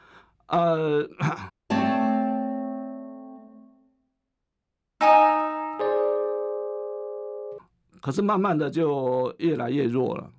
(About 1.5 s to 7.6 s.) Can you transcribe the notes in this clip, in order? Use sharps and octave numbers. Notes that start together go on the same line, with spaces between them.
A3 C4 C#5 D5 A5
D#4 G#5 A#5 D#6 E6
G#4 C5 D5